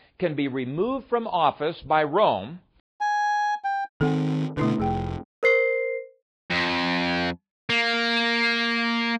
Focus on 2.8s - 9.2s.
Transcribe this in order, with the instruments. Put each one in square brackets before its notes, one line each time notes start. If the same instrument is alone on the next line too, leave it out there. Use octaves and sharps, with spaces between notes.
[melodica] G#5
G5
[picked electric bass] D#3 C4 [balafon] A4 F#5 G#5
[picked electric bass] B2 D3 [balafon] A3 E4 B4
[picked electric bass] F1 [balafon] G#4 G5
[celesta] A#4 C5 C7
[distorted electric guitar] F2
A#3